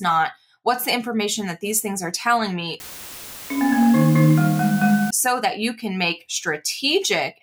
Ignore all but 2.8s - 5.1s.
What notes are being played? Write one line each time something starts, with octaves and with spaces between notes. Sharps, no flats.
C#4
B3
A#3
A#3
D#3 D#4
D#3 D#4
G3
G#3
G#3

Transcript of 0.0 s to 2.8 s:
not, what's the information that these things are telling me